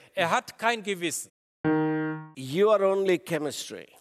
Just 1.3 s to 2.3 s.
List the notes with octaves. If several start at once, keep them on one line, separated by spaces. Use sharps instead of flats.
D#3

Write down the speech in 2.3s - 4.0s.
You are only chemistry.